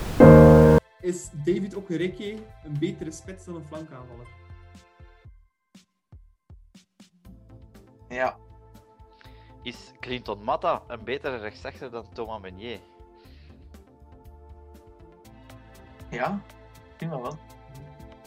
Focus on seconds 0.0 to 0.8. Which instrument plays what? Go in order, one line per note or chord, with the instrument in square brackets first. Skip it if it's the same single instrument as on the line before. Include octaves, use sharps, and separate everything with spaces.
[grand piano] D#2 D#3 A#3 D#4 C5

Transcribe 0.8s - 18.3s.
is David Okereke een betere spits dan een flankaanvaller? Ja. Is Clinton Matta een betere rechtsachter dan Thomas Meunier? Ja. Prima wel.